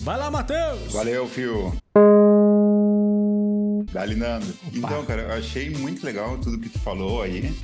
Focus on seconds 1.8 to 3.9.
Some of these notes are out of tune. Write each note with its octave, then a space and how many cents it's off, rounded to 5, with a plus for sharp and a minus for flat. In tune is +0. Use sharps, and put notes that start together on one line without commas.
G#3 -5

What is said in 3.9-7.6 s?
Dali, Nando. Então, cara, eu achei muito legal tudo que tu falou aí.